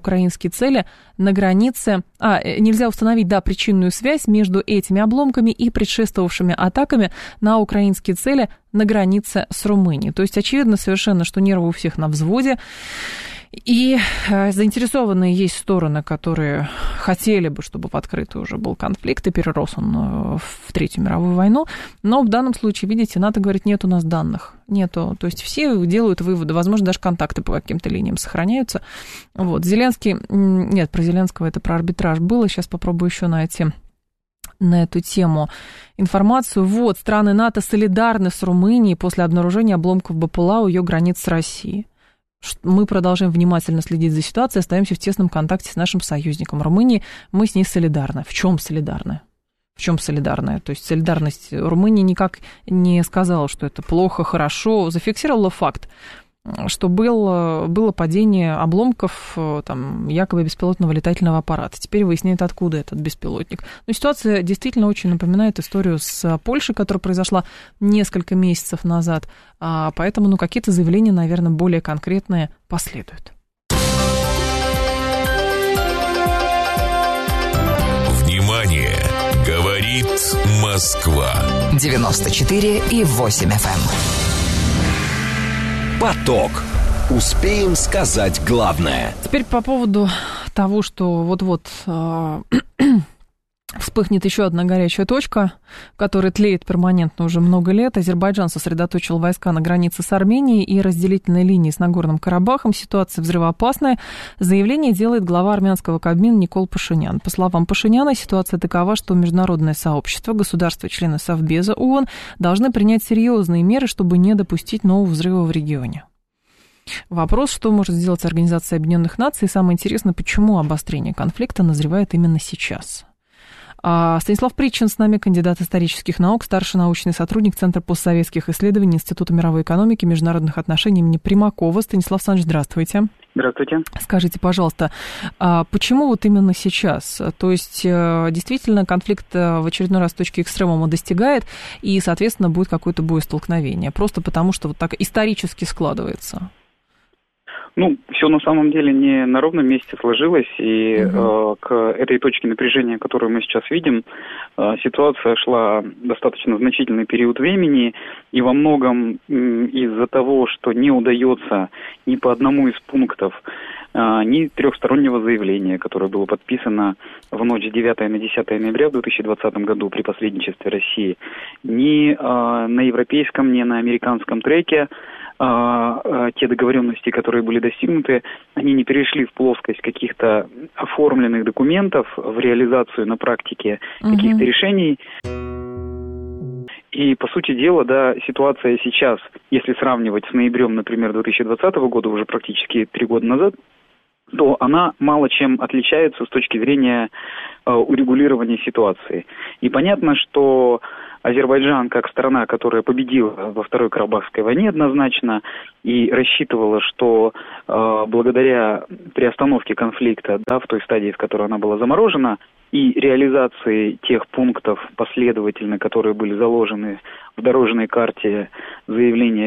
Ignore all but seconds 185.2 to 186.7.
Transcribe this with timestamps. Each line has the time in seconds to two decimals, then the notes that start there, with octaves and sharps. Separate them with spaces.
185.24 D#2 B2 D#5
185.77 D#2
186.41 C3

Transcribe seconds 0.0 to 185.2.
украинские цели на границе. А, э, нельзя установить, да, причинную связь между этими обломками и предшествовавшими атаками на украинские цели цели на границе с Румынией. То есть очевидно совершенно, что нервы у всех на взводе. И э, заинтересованные есть стороны, которые хотели бы, чтобы в открытую уже был конфликт, и перерос он э, в Третью мировую войну. Но в данном случае, видите, НАТО говорит, нет у нас данных. Нету. То есть все делают выводы, возможно, даже контакты по каким-то линиям сохраняются. Вот. Зеленский, нет, про Зеленского это про арбитраж было, сейчас попробую еще найти на эту тему информацию. Вот, страны НАТО солидарны с Румынией после обнаружения обломков БПЛА у ее границ с Россией. Мы продолжаем внимательно следить за ситуацией, остаемся в тесном контакте с нашим союзником Румынией. Мы с ней солидарны. В чем солидарны? В чем солидарная? То есть солидарность Румынии никак не сказала, что это плохо, хорошо, зафиксировала факт что был, было падение обломков э, там, якобы беспилотного летательного аппарата. Теперь выясняет, откуда этот беспилотник. Но ситуация действительно очень напоминает историю с Польшей, которая произошла несколько месяцев назад. А поэтому ну, какие-то заявления, наверное, более конкретные последуют. Внимание! Говорит Москва. 94 и 8 FM. Поток. Успеем сказать главное. Теперь по поводу того, что вот-вот э, вспыхнет еще одна горячая точка, которая тлеет перманентно уже много лет. Азербайджан сосредоточил войска на границе с Арменией и разделительной линии с Нагорным Карабахом. Ситуация взрывоопасная. Заявление делает глава армянского кабмина Никол Пашинян. По словам Пашиняна, ситуация такова, что международное сообщество, государства-члены Совбеза ООН должны принять серьезные меры, чтобы не допустить нового взрыва в регионе. Вопрос, что может сделать Организация Объединенных Наций, и самое интересное, почему обострение конфликта назревает именно сейчас. А Станислав Причин с нами, кандидат исторических наук, старший научный сотрудник Центра постсоветских исследований Института мировой экономики и международных отношений имени Примакова. Станислав Александрович, здравствуйте. Здравствуйте. Скажите, пожалуйста, а почему вот именно сейчас? То есть, э, действительно, конфликт э, в очередной раз точки экстремума достигает, и, соответственно, будет какое-то боестолкновение, просто потому что вот так исторически складывается? Ну, все на самом деле не на ровном месте сложилось, и угу. э, к этой точке напряжения, которую мы сейчас видим, э, ситуация шла достаточно значительный период времени, и во многом э, из-за того, что не удается ни по одному из пунктов э, ни трехстороннего заявления, которое было подписано в ночь с 9 на 10 ноября в 2020 году при посредничестве России, ни э, на европейском, ни на американском треке, те договоренности, которые были достигнуты, они не перешли в плоскость каких-то оформленных документов в реализацию на практике угу. каких-то решений.